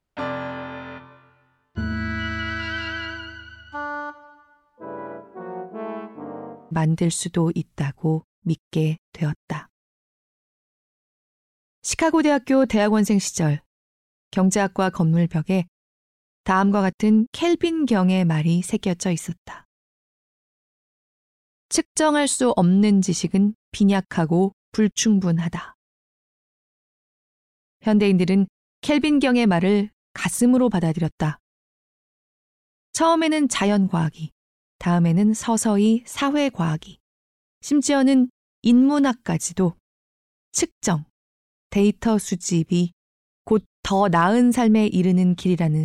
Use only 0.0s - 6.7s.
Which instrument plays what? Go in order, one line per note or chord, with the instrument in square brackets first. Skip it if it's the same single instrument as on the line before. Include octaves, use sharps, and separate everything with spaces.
[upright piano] F1 F2 D5
[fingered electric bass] D#2 G#2 A3 [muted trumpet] E4 [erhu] F#6
[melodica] D4
[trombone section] G2 C#3 G3 A3 E4 B4
F3 F#3 A#3 F#4
G#3 A3 E4
G2 D3 A#3 C4 D4 D#4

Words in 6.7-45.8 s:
만들 수도 있다고 믿게 되었다. 시카고 대학교 대학원생 시절 경제학과 건물 벽에 다음과 같은 켈빈 경의 말이 새겨져 있었다. 측정할 수 없는 지식은 빈약하고 불충분하다. 현대인들은 켈빈 경의 말을 가슴으로 받아들였다. 처음에는 자연과학이, 다음에는 서서히 사회과학이, 심지어는 인문학까지도 측정, 데이터 수집이 곧더 나은 삶에 이르는 길이라는